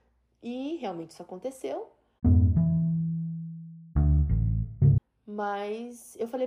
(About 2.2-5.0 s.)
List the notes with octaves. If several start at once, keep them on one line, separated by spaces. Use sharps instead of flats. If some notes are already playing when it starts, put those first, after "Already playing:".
F2 G#2 B3
E3
D2
A1
D2 G#2 C#3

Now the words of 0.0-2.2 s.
E realmente isso aconteceu,